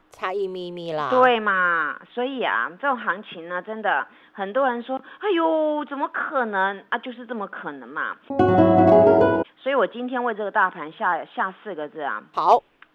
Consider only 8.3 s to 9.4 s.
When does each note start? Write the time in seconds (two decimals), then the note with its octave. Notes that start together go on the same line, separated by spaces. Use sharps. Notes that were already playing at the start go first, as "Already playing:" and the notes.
Already playing: C#4
8.39 F#4
8.48 F#3
8.58 E4
8.77 E4 F#4
8.87 F#4
8.92 G#4
9.07 C#4 A#4
9.21 B4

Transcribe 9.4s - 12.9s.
所以我今天为这个大盘下下四个字啊，好，